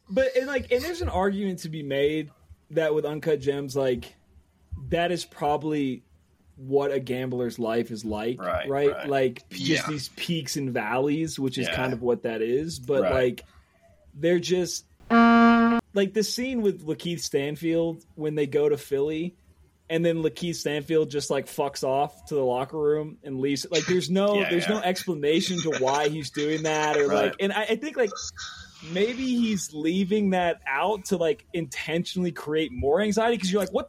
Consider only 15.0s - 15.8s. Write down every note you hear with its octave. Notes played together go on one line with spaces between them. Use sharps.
A#3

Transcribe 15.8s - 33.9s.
like the scene with Lakeith Stanfield when they go to Philly. And then Lakeith Stanfield just like fucks off to the locker room and leaves. Like, there's no, Yeah, there's yeah. no explanation to why he's doing that, or Right. like, and I, I think like maybe he's leaving that out to like intentionally create more anxiety because you're like, what